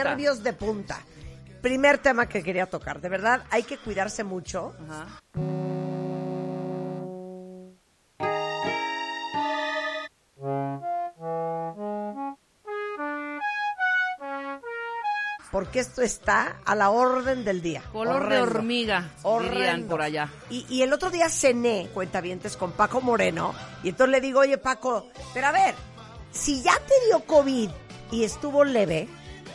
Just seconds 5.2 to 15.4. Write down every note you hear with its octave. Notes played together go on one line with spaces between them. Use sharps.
D#3 F#3 C4
D#3 G#4 A#5
C#4 E4 A#4
D4 D#5 A6 B6
C#3
F4
E3
G#3
C#4
G#4
D4
G#5
F#5
C#4
A#4
G#5